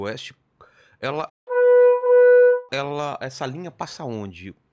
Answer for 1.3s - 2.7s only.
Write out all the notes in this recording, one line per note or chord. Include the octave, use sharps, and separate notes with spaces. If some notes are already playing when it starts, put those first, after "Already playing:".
B4
B4